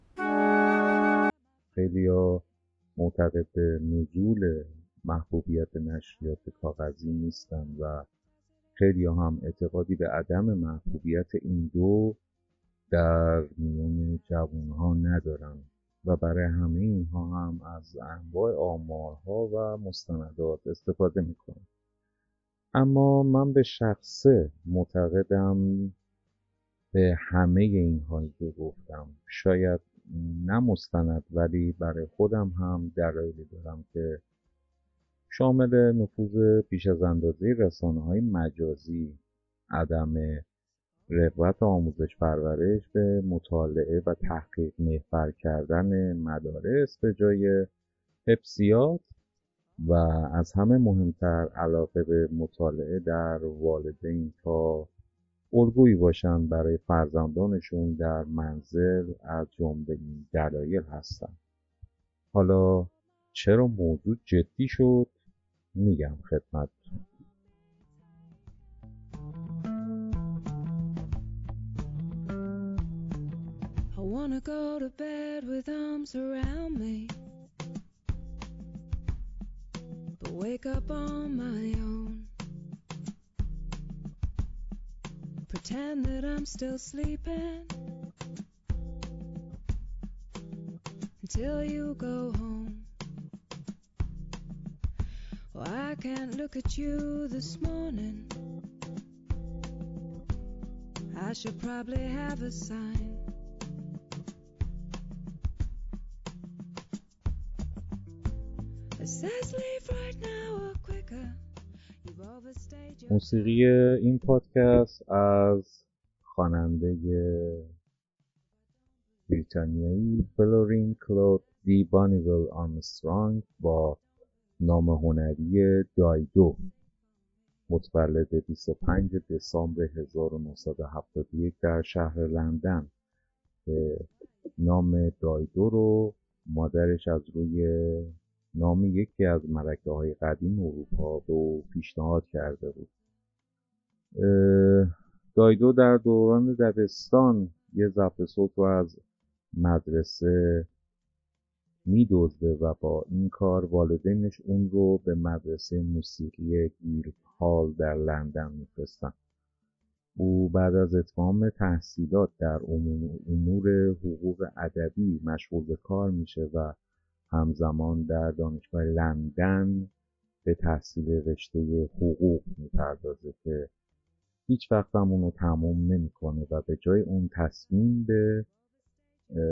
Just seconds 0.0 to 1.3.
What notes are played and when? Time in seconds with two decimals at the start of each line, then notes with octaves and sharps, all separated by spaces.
0.17 G#3 D4 F#4 G#4